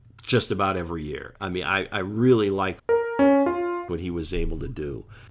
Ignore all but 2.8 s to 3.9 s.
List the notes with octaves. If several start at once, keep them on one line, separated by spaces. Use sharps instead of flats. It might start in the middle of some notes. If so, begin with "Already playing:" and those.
A#4
C#4
F4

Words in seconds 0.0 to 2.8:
just about every year. I mean, I, I really liked